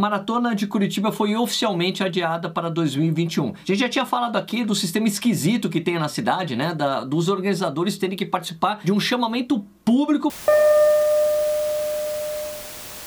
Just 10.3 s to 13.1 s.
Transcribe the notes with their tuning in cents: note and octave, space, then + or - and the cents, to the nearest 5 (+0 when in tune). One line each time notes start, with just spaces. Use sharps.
D5 +45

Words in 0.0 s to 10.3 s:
Maratona de Curitiba foi oficialmente adiada para 2021. A gente já tinha falado aqui do sistema esquisito que tem na cidade, né? Da, dos organizadores terem que participar de um chamamento público